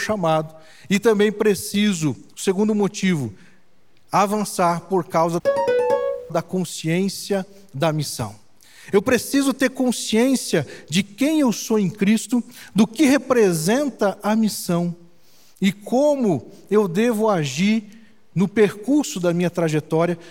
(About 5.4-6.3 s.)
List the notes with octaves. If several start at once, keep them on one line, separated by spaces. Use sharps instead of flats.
C#5
A#5
B4
A5
C#5